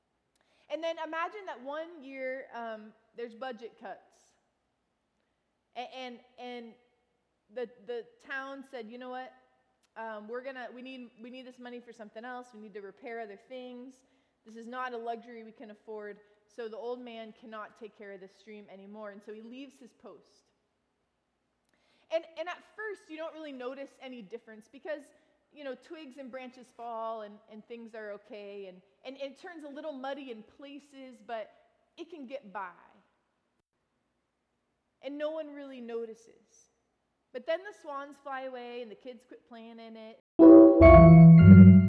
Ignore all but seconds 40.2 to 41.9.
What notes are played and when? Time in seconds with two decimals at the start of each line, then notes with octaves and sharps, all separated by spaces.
40.39 E4 G4 B4 C#5
40.80 B1 F2 F4 E5 C#6 C#7
40.95 E3
41.38 G2 F#3 F6 C7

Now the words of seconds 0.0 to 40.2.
And then imagine that one year um, there's budget cuts. And, and, and, the, the town said, you know what? Um, we're gonna, we need, we need this money for something else. We need to repair other things. This is not a luxury we can afford. So the old man cannot take care of the stream anymore. And so he leaves his post. And, and at first, you don't really notice any difference because you know, twigs and branches fall and, and things are okay. And, and it turns a little muddy in places, but it can get by. And no one really notices. But then the swans fly away and the kids quit playing in it.